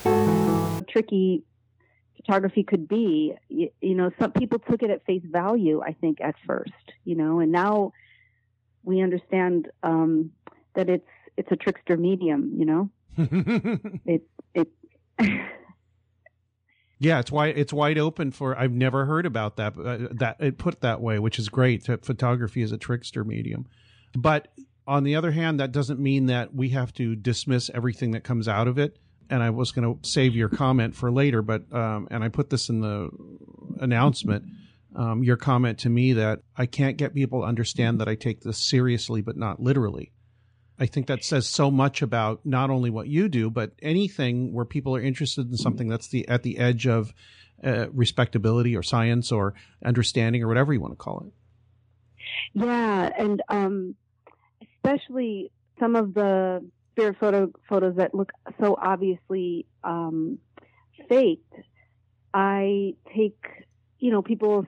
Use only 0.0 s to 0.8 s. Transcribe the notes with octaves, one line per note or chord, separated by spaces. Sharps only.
G#2 F#4 A4
E3
E3